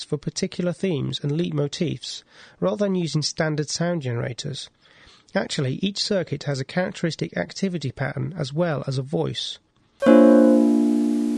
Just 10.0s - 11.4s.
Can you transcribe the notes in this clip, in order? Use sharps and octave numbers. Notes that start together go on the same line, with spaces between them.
C#5
A#3 D4 F4 C5